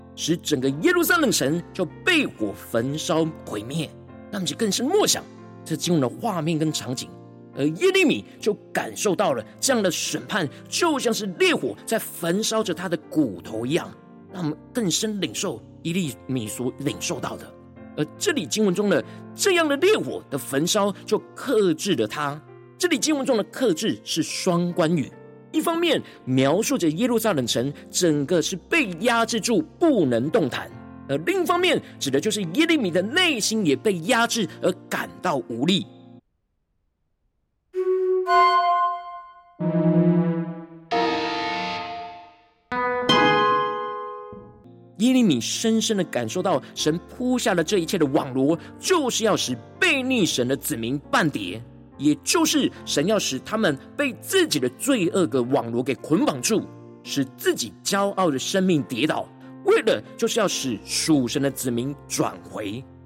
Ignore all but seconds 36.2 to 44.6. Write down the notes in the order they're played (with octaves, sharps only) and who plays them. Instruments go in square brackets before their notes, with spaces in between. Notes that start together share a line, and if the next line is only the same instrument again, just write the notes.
[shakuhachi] F#4
[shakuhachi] F5 [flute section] C6 F#6
[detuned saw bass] E3 [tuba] F3 [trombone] D#4
[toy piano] D#4 E4 A#4 [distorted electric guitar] A4 D#5 [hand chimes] F5
[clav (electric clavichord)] B3
[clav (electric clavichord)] G#4 B4 [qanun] C6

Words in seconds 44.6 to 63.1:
耶利米深深的感受到，神铺下了这一切的网罗，就是要使悖逆神的子民半跌。也就是神要使他们被自己的罪恶的网罗给捆绑住，使自己骄傲的生命跌倒，为的就是要使属神的子民转回。